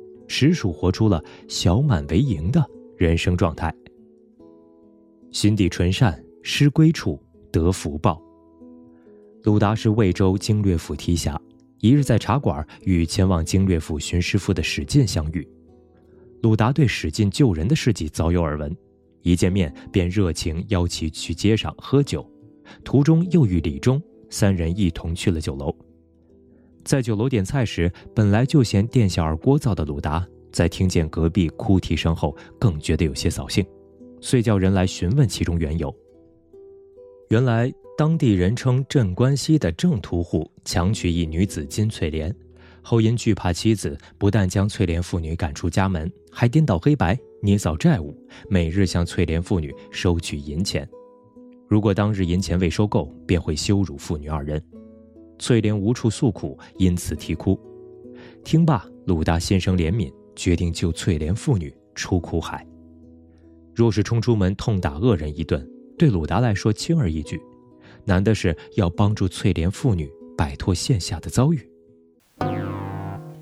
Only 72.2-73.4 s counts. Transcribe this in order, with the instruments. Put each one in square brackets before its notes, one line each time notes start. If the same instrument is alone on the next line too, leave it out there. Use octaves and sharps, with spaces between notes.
[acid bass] G2 [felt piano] D3 C4 F4 [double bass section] D#3 [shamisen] B3